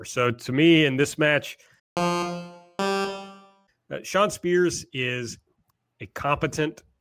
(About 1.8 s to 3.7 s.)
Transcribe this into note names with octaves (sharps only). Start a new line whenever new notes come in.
F3
G3